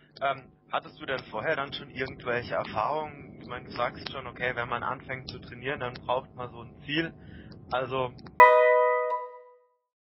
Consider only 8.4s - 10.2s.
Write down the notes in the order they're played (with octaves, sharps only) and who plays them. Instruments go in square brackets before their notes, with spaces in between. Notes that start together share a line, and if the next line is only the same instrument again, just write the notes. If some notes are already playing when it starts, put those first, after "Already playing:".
Already playing: [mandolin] B4 D#5